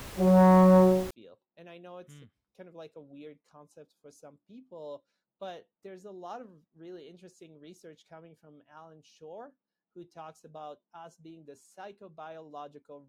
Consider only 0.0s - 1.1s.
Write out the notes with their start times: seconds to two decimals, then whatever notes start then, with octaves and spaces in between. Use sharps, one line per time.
0.18 F#3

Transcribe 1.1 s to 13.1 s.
feel and i know it's mm. kind of like a weird concept for some people but there's a lot of really interesting research coming from Allan Schore, who talks about us being the psychobiological